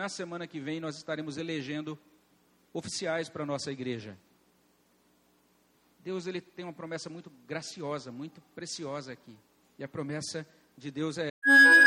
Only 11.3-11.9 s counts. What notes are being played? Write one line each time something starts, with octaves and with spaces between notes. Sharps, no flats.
C#4 G#6
E4 B4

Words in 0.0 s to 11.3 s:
na semana que vem nós estaremos elegendo oficiais para a nossa igreja. Deus ele tem uma promessa muito graciosa, muito preciosa aqui. E a promessa de Deus é